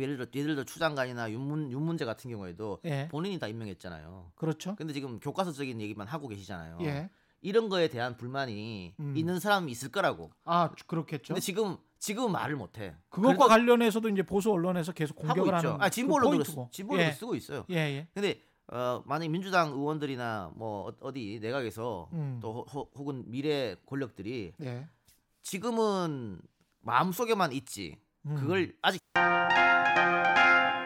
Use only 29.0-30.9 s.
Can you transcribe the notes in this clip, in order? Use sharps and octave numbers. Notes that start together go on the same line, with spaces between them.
F3 G5 A#5
A#5
C4 F4 F5 G#5
G#5
F3 D#5 G5
G5
C4 F4 F5 G#5